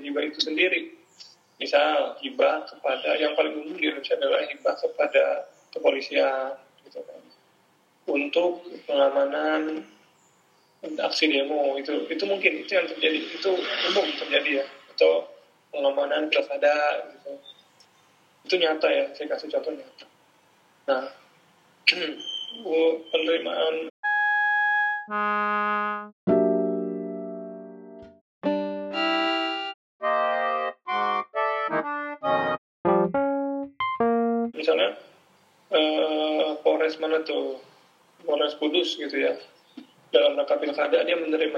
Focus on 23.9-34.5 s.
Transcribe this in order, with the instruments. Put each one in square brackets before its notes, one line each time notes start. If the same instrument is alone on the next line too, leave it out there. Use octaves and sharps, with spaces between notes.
[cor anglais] G#5
G#3
[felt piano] F#3 A#3 D4 G4 E5
[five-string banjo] G3 D4
[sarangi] E4 [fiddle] G4 F6
[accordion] A#3 G4 C5 D#5
G#2 F#4 C6 D6
A4 D5 E5
D#3 E3 G#3 A#3 D#4 E4
D4
F2 B2 D#3 C#4 D#5 D#6
[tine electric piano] F3 G3 G4
C#4
C6
A#3